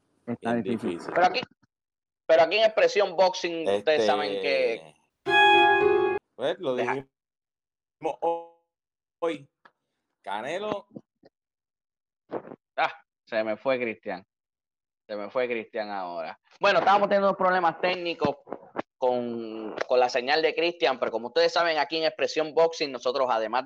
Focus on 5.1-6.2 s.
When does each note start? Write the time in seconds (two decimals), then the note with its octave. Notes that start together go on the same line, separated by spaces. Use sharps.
5.26 F4 G4 G#5
5.53 F4 G4
5.81 F#4 G#4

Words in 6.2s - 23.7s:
Pues lo dijimos hoy. Canelo. Ah, se me fue Cristian. Se me fue Cristian ahora. Bueno, estábamos teniendo problemas técnicos con, la señal de Cristian, pero como ustedes saben, aquí en Expresión Boxing, nosotros además